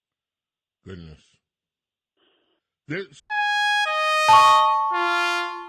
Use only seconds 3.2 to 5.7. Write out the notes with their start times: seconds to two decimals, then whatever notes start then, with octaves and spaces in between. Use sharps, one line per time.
3.31 G#5
3.86 D#5
4.29 A5 C#6
4.93 F4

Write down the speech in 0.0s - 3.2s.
Goodness. They're,